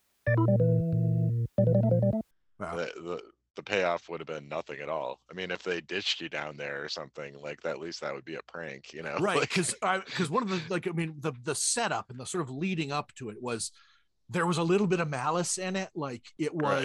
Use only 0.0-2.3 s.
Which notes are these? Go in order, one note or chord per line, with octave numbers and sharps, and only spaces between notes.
A#2 D5
E4
G3
E3
A#2
A#2 G3
E3
G3
A3
F3
G3
A3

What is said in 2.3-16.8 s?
Wow. the, the the payoff would have been nothing at all i mean if they ditched you down there or something like that at least that would be a prank you know right Like, because because one of the like i mean the the setup and the sort of leading up to it was there was a little bit of malice in it like it Right.